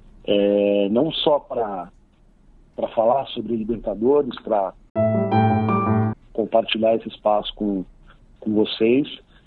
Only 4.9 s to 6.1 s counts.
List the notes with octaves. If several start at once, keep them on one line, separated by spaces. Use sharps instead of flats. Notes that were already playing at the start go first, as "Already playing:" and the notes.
A2 E5
G3
A2 G5
A2
G3 D6
A2